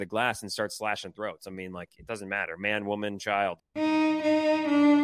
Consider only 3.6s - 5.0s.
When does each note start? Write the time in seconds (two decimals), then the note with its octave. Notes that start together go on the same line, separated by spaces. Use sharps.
3.77 D#4
4.22 D#4
4.68 D4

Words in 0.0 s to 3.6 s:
the glass and start slashing throats. I mean, like it doesn't matter, man, woman, child.